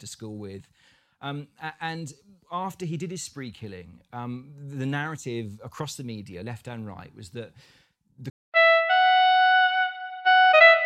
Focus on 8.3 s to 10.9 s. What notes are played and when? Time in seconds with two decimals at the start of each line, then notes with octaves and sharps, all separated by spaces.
8.55 E5
8.90 F#5
10.26 F#5
10.53 D#5
10.60 E5